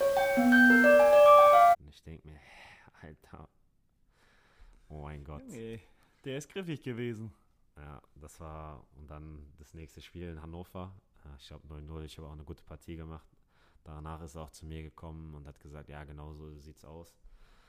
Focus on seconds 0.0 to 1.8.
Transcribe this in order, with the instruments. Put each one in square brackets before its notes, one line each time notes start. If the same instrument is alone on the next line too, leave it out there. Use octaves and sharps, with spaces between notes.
[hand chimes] C#5
G5
B3
G6
A#4
D5
G#5
D5
D6
G5
F5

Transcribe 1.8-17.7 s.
Und ich denke mir, Alter, oh mein Gott. Nee, der ist griffig gewesen. Ja, das war, und dann das nächste Spiel in Hannover. Ich glaube 9-0, ich habe auch eine gute Partie gemacht. Danach ist er auch zu mir gekommen und hat gesagt, ja, genau so sieht's aus.